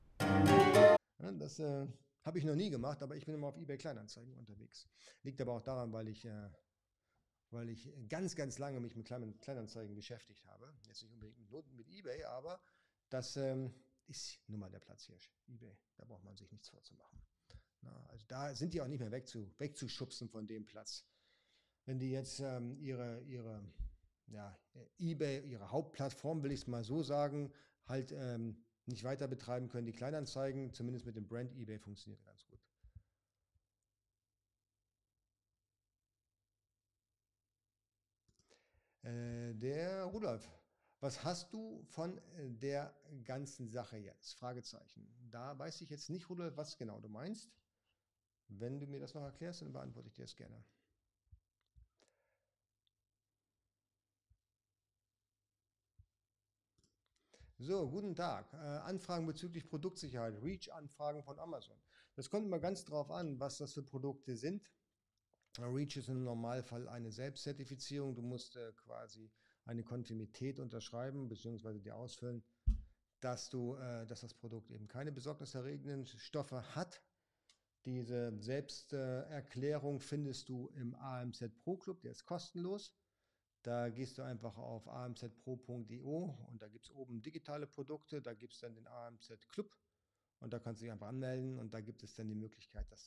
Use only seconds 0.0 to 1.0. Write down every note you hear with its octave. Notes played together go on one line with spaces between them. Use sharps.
G2 D#3
F#3 G4 C#5
F#4 G#4
F4 A4 D#5